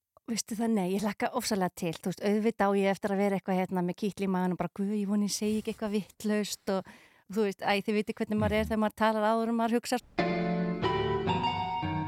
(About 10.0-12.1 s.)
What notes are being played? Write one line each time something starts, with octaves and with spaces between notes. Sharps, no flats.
F3 F#3 A3 D4 F4
D2 A2 A3 F#4 G4 B5
G2 B2 F3 B3 A5 A#5
F#5 A#5
F#2 D#3